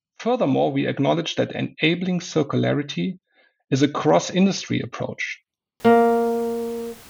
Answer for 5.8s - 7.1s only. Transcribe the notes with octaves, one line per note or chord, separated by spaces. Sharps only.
A#3